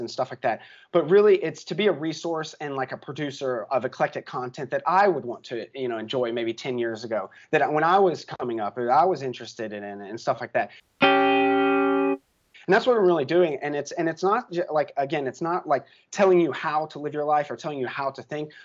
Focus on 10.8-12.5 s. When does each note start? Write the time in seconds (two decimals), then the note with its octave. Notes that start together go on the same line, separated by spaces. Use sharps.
11.02 C#4 G4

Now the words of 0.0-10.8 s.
and stuff like that. But really, it's to be a resource and like a producer of eclectic content that I would want to you know enjoy maybe 10 years ago. That when I was coming up, I was interested in and stuff like that.